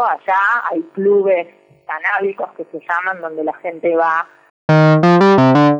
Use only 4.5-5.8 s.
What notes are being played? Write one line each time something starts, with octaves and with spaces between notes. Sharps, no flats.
D#3
F3
G3
C3
D3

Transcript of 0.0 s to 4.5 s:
Allá hay clubes canábicos que se llaman donde la gente va,